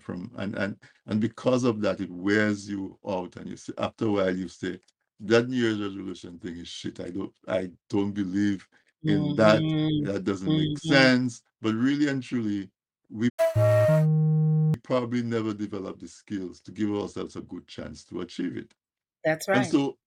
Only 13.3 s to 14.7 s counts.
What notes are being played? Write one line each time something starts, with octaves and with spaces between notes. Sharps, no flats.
E5
A2 D#5
D#3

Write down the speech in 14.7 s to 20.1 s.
probably never developed the skills to give ourselves a good chance to achieve it. That's right. And so,